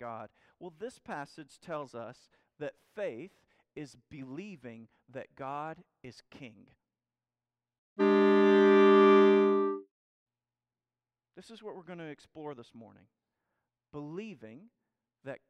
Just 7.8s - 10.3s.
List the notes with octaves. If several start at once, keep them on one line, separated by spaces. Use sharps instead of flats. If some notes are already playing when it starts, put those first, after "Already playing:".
G#3 D4 G4